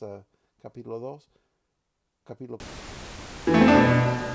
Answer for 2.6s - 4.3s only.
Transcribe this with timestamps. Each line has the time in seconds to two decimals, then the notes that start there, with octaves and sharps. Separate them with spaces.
3.47 E3
3.54 A3
3.61 C4
3.68 D4
3.75 B2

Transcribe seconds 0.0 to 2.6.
uh, capítulo 2. Capítulo